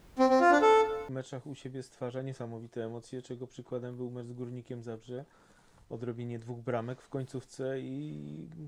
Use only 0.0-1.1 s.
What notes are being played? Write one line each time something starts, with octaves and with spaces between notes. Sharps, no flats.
C4
C4
F4
D4
A4